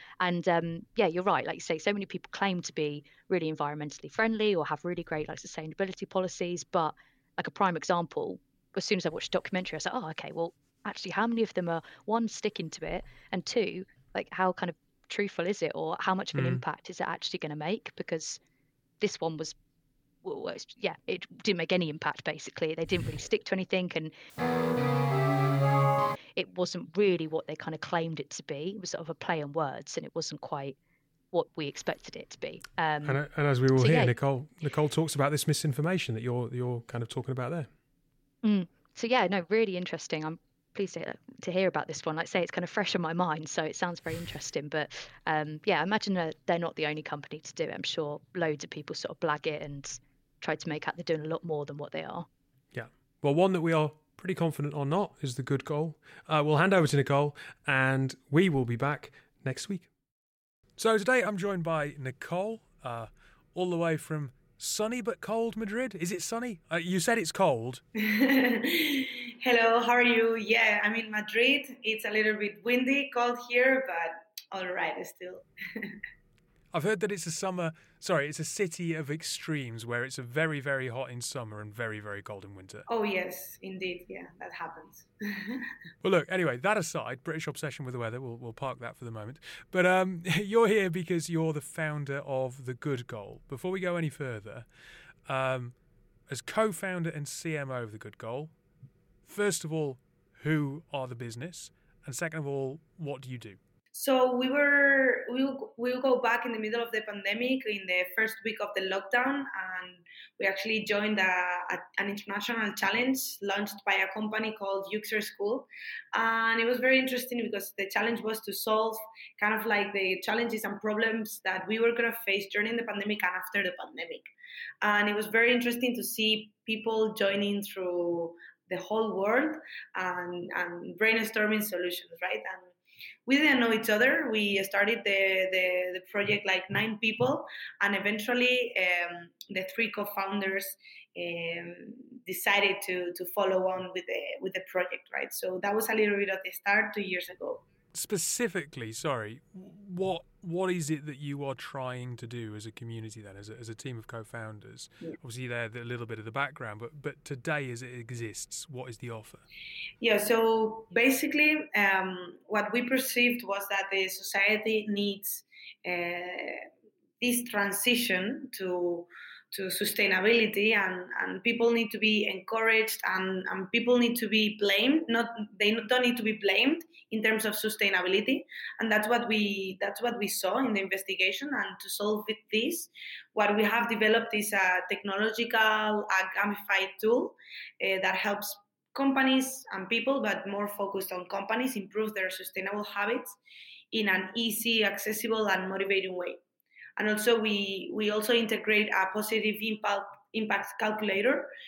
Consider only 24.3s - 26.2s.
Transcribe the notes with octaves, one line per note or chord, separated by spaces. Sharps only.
E2 A#3 B3
C#3
G4 E5
G#3 G#4 C#5
D#2 C6